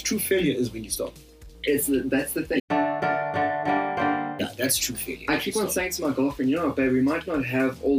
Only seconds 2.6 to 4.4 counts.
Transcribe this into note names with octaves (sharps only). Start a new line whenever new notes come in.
D3 A3 D4
D3 A3 D4 A#4
D3 A3 D4
D3 G3 A#3
D3 G3 A#3 C5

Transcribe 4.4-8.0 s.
Yeah, that's true failure. I keep on saying to my girlfriend, you know, babe, we might not have all